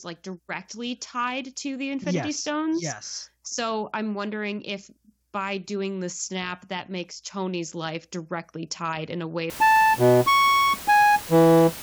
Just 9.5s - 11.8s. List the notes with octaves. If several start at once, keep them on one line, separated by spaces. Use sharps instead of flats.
A5
B2
C#6
G#5
E3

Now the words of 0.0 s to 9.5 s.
like directly tied to the Infinity yes. Stones. Yes. So I'm wondering if by doing the snap that makes Tony's life directly tied in a way